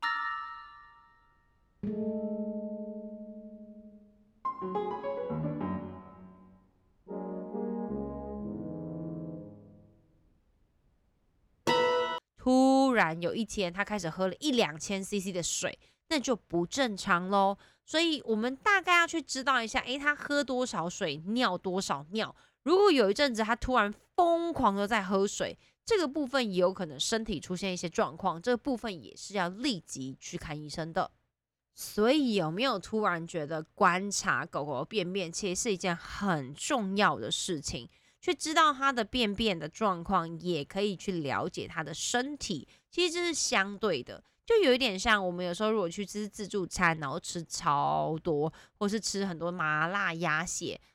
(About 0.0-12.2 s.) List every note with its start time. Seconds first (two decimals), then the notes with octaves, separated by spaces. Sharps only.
0.03 A#5 D6 E6 F6 A6 A#6
1.83 G#3 A3
4.45 C6
4.62 F#3
4.75 G#4
4.91 B5
5.03 C#5
5.17 B4
5.30 D#2
5.43 D4
5.61 F#2
7.09 F#3 G#3 A#3 D4 G#4 A#4
7.51 G3 G#3 A#3
7.88 C#2 G#3
8.42 E2 G#2 D3 E3
11.67 B4 E5 A#5 B5